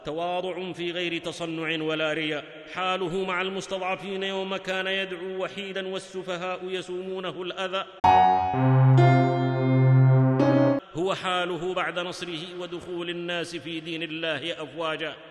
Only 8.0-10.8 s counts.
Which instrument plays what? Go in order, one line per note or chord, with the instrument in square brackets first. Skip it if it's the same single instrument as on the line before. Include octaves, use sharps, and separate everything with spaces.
[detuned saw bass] F#2 [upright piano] F#5 G#5 A#5
[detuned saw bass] C3
[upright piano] F4
C#4 D#4